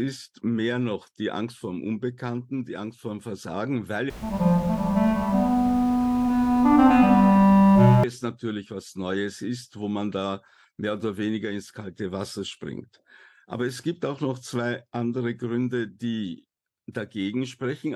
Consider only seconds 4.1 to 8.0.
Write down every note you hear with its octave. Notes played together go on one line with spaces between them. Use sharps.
A3
G3
F3
F3
A3
G3
A3
G3
B3
B3
D4
C4
B3
G3
B2